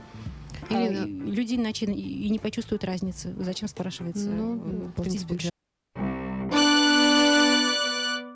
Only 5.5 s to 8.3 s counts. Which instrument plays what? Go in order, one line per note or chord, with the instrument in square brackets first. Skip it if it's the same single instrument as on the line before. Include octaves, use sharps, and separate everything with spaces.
[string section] C2
[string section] B3 D5 F#6 [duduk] D4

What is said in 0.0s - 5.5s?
Или а, люди иначе и не почувствуют разницы. Зачем спрашивается ну, э, платить больше?